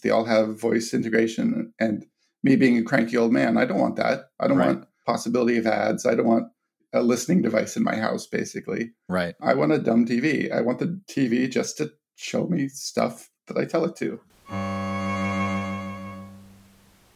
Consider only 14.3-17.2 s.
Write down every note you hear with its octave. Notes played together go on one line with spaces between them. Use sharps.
G2 C#5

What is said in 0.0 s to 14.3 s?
They all have voice integration, and me being a cranky old man, I don't want that. I don't right. want possibility of ads. I don't want a listening device in my house, basically. Right. I want a dumb TV. I want the TV just to show me stuff that I tell it to.